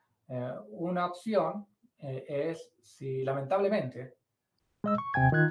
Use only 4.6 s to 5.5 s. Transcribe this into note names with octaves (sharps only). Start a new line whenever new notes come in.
G#3 D#5 E6
C#6
D#2 C3 G5 G#5 G#6
D#3 D#4 F4 F#6 G#6